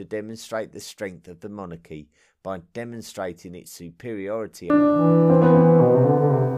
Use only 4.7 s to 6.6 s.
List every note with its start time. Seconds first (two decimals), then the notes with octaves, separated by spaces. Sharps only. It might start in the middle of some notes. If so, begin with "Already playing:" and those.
Already playing: D4
4.92 E3
5.30 C4
5.42 B3
5.55 C4
5.80 B2
5.94 C3
6.06 D3
6.19 D3
6.32 C3